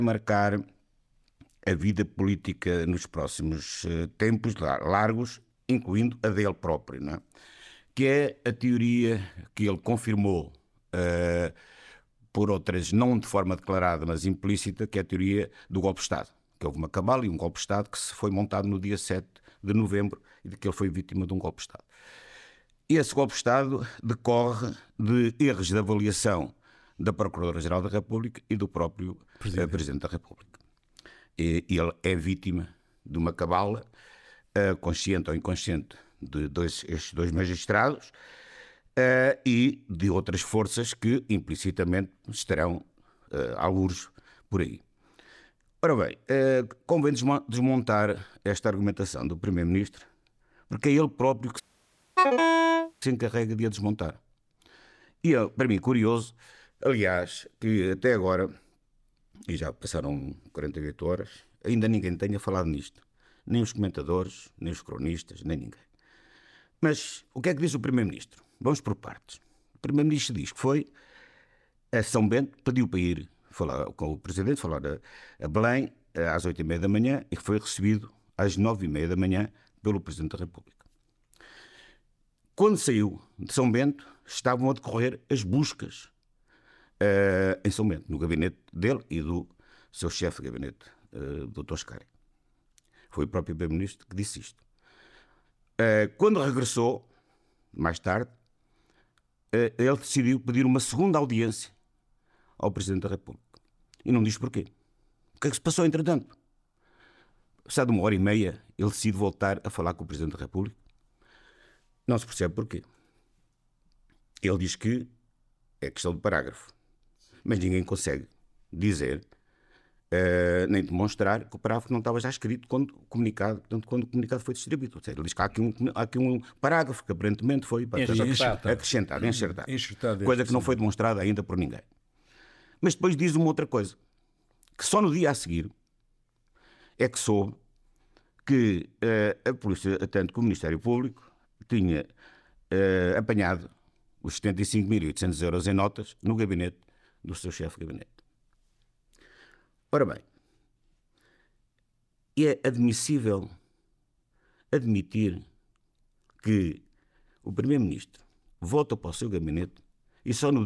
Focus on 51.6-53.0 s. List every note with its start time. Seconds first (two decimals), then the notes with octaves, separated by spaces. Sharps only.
52.17 F#4
52.24 C#4
52.31 B3
52.38 E4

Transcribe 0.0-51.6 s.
marcar a vida política nos próximos eh, tempos largos, incluindo a dele próprio. É? que é a teoria que ele confirmou uh, por outras, não de forma declarada, mas implícita, que é a teoria do golpe de Estado. Que houve uma cabala e um golpe de Estado que se foi montado no dia 7 de novembro e de que ele foi vítima de um golpe de Estado. E esse golpe de Estado decorre de erros de avaliação da Procuradora-Geral da República e do próprio Presidente, uh, Presidente da República. E, ele é vítima de uma cabala, uh, consciente ou inconsciente, de dois, estes dois magistrados uh, e de outras forças que implicitamente estarão uh, alguns por aí. Ora bem, uh, convém desmontar esta argumentação do Primeiro-Ministro, porque é ele próprio que